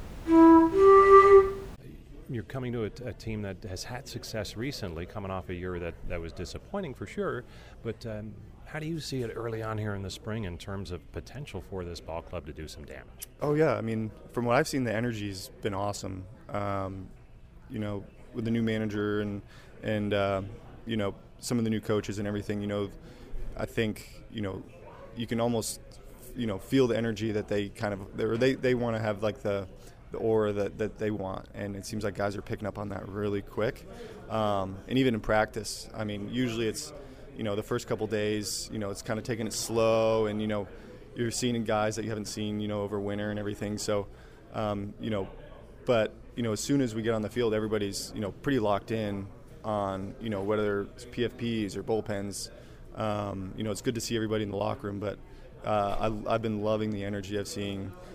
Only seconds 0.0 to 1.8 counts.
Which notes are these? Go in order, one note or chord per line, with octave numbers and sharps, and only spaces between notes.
E4
G4